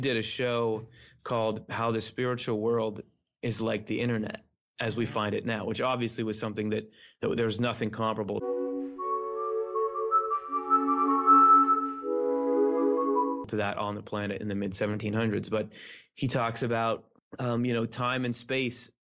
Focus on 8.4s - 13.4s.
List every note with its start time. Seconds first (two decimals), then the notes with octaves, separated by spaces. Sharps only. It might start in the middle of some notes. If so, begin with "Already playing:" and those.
Already playing: C#4 F#4 B4
8.97 F#4 A4 C#5 C#6
9.36 D6
9.73 C#6
9.93 D6
10.12 E6
10.30 D6
10.50 C#4 F#4 A4 D6
10.69 E6
10.88 D6
10.98 D6
11.06 C#6
11.26 E6
12.01 C#4 E4 G#4 B4
12.77 D6
12.96 C#6
13.16 B5